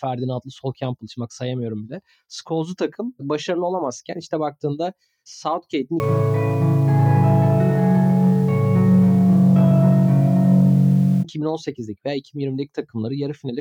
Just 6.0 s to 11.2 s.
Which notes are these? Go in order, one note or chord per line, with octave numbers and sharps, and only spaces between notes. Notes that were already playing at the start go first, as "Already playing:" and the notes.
Already playing: A2 C#3 A4 B4 C#5
E3
C#3 B4
E3
A2 G#4
A4
B4
F#3
E5
B2 A4
F#4
F#3
G#4
C#3 A4
F#3
A2 C#5
F#3
C#3
E3
B2 E5
F#3
C#3
F#3